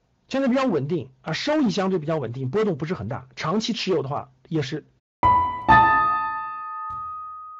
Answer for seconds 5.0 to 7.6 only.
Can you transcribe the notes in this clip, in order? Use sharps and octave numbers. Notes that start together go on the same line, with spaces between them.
B5
A5 D#6 A6